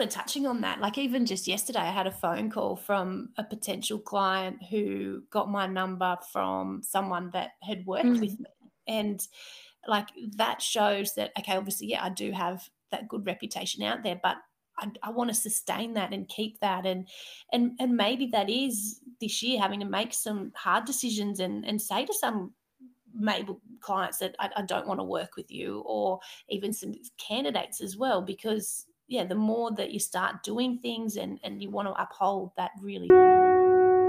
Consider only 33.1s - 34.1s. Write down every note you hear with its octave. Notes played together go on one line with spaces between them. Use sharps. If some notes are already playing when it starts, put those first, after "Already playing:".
Already playing: F#4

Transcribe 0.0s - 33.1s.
of touching on that, like even just yesterday, I had a phone call from a potential client who got my number from someone that had worked mm. with me. And like that shows that, okay, obviously, yeah, I do have that good reputation out there, but I, I want to sustain that and keep that. And and and maybe that is this year having to make some hard decisions and and say to some maybe clients that I, I don't want to work with you or even some candidates as well because yeah the more that you start doing things and and you want to uphold that really